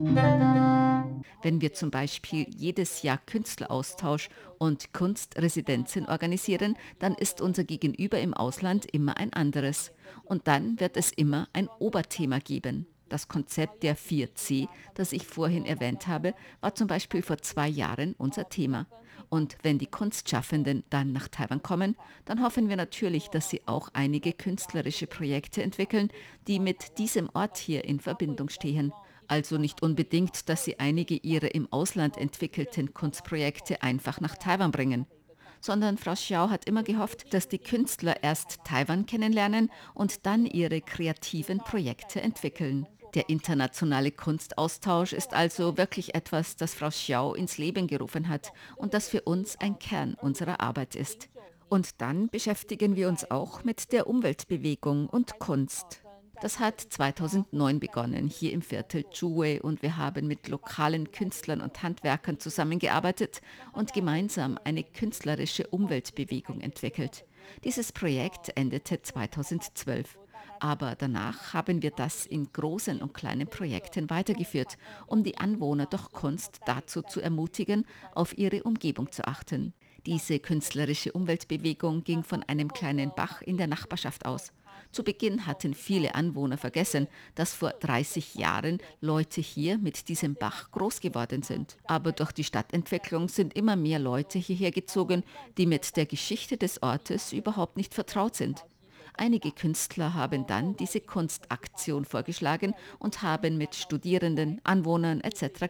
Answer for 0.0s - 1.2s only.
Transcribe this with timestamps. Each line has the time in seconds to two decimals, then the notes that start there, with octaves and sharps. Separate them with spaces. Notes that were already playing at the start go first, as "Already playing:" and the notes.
Already playing: D#3
0.09 C3
0.16 C4
0.23 D3 D4
0.39 C4
0.54 C4